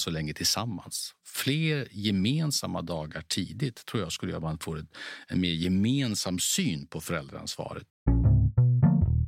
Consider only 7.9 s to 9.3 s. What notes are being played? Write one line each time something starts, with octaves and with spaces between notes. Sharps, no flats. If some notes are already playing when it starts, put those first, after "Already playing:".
A#1 F3 C#4
C#2 G#2 C3
B2
D3 F3 A3 A#3
D#1 F2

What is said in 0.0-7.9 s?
så länge tillsammans. Fler gemensamma dagar tidigt tror jag skulle göra att man får en mer gemensam syn på föräldraansvaret